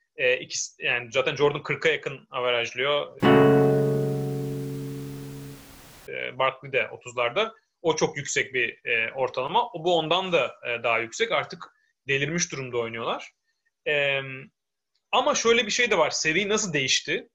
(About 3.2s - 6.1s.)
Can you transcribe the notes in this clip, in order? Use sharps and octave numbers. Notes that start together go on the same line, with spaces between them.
C#3 F#3 G#3 A3 F#4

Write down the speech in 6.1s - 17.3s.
E, Barkley de 30'larda. O çok yüksek bir e, ortalama. O, bu ondan da e, daha yüksek. Artık delirmiş durumda oynuyorlar. E, ama şöyle bir şey de var. Seri nasıl değişti?